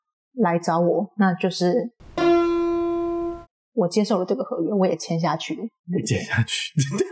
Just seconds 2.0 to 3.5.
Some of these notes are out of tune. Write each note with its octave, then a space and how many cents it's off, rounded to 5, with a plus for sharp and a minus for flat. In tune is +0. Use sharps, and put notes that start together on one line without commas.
F4 -40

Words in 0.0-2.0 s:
来找我，那就是